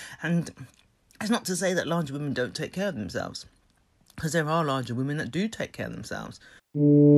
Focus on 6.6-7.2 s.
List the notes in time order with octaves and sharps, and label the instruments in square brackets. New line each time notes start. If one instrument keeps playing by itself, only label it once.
[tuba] D3